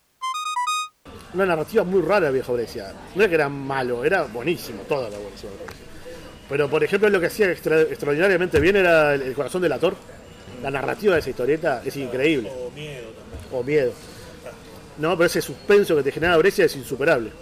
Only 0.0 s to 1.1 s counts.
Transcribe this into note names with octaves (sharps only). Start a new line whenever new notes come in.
C6
D#6
D#6
B5
D#6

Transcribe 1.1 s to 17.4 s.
una narrativa muy rara, viejo Brescia. No era que era malo, era buenísimo, buenísimo. me parece. Pero, por ejemplo, lo que hacía extra- extraordinariamente bien era el, el corazón del actor. La narrativa de esa historieta es increíble. O miedo también. O miedo. No, pero ese suspenso que te genera Brescia es insuperable.